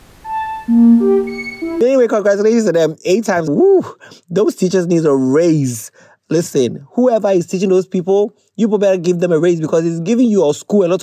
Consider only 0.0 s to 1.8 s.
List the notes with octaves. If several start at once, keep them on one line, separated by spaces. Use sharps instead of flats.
A5
A#3
G4
C#7
E4